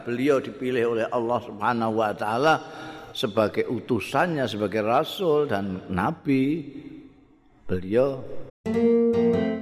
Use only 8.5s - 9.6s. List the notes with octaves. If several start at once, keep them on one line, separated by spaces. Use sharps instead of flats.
A3
A#3
A2 F3 A3 A#3
A3 C4